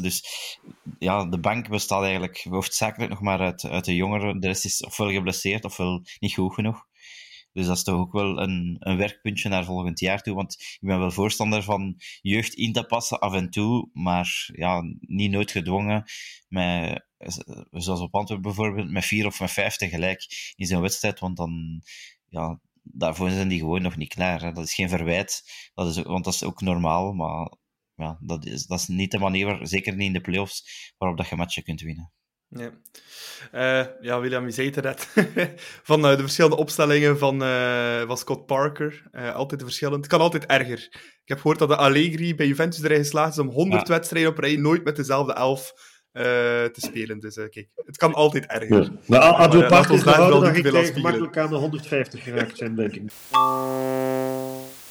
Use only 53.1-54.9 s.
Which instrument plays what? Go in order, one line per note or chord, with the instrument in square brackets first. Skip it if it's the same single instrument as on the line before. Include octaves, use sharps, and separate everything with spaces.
[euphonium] C3 [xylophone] A5 C#6 D6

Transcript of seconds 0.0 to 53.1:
Dus ja, de bank bestaat eigenlijk hoofdzakelijk nog maar uit, uit de jongeren. De rest is ofwel geblesseerd ofwel niet goed genoeg. Dus dat is toch ook wel een, een werkpuntje naar volgend jaar toe. Want ik ben wel voorstander van jeugd in te passen af en toe, maar ja, niet nooit gedwongen. Met, zoals op Antwerpen bijvoorbeeld, met vier of met vijf tegelijk in zo'n wedstrijd. Want dan, ja, daarvoor zijn die gewoon nog niet klaar. Hè. Dat is geen verwijt, dat is, want dat is ook normaal, maar ja, dat, is, dat is niet de manier, waar, zeker niet in de playoffs, waarop dat je matchen kunt winnen. Ja. Uh, ja, William, je zei het net. van uh, de verschillende opstellingen van, uh, van Scott Parker. altijd verschillend. Het kan altijd erger. Ik heb gehoord dat de Allegri bij Juventus erin geslaagd is om 100 ja. wedstrijden op rij nooit met dezelfde elf te spelen. Dus kijk, het kan altijd erger. Ja. Maar Adjo Parker is gehouden, dan ik gemakkelijk aan de 150 geraakt zijn, denk ik.